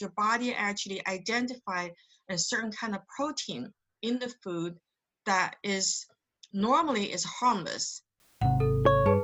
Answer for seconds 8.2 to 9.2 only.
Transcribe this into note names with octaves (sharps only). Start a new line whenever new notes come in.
G#1 C3 F#5
A4
C#5
G2 G#4 B4 A5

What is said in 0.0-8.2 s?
your body actually identify a certain kind of protein in the food that is normally is harmless,